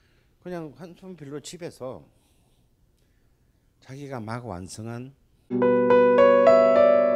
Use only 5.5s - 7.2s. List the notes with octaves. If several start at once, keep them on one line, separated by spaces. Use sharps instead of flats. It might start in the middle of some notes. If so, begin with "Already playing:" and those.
Already playing: B2 G3
B4
B4
C#5
E5
D5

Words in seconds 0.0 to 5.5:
그냥 한스 폰 빌로 집에서 자기가 막 완성한